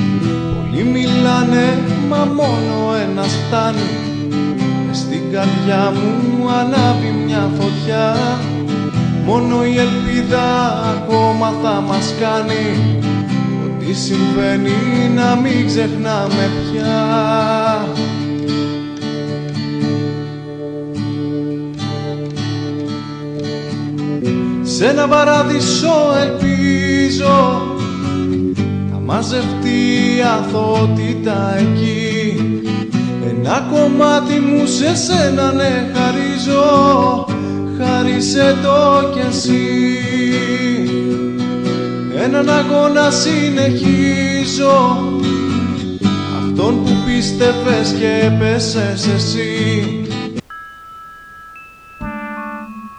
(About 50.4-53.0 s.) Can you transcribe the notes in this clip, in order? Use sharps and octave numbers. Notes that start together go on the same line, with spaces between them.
E6 G#6
E7
G#3 A3 D4
C#6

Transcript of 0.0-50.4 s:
Πολλοί μιλάνε μα μόνο ένας φτάνει. Μες στην καρδιά μου ανάβει μια φωτιά Μόνο η ελπίδα ακόμα θα μας κάνει Ό,τι συμβαίνει να μην ξεχνάμε πια. Σ' ένα παράδεισο ελπίζω Θα μαζευτεί η αθότητα εκεί. Ένα κομμάτι μου σε σένα ναι χαρίζω Χάρισε το κι εσύ. Έναν αγώνα συνεχίζω. Αυτόν που πίστευες και έπεσες εσύ.